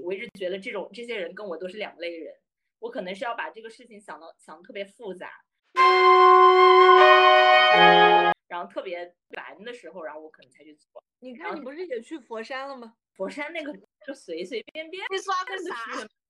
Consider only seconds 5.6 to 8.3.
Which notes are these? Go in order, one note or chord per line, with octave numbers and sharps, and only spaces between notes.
F#4 C6
D#5 F#5
F3 G#4 G#5